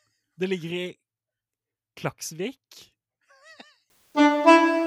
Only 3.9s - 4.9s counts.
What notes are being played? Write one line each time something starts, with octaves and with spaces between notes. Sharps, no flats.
D4
E4